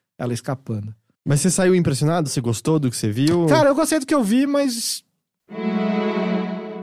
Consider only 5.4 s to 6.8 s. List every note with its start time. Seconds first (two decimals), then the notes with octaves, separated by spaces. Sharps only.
5.52 F#3 G#3 A3 E4 F#4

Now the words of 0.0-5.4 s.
ela escapando. Mas você saiu impressionado? Você gostou do que você viu? Cara, eu gostei do que eu vi, mas